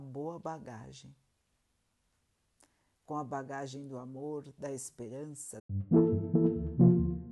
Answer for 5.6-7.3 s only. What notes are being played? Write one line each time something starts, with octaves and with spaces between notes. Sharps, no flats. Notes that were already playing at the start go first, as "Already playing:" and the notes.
G2
E3 A#3 E4 A4
G2
E3 A#3 E4 A4
D2
C3 F3 A#3 F4
D2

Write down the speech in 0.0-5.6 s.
boa bagagem. Com a bagagem do amor, da esperança,